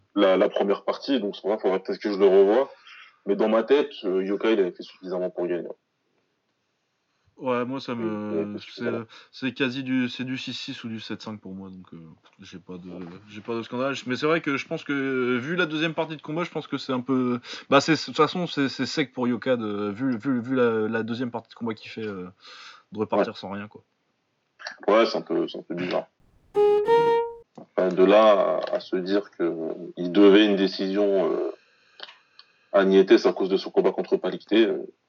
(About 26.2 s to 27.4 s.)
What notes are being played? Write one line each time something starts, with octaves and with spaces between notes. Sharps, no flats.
G#4
A#4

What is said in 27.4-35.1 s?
Enfin, de là à, à se dire que il devait une décision euh, à Nietes à cause de son combat contre Palicté, euh,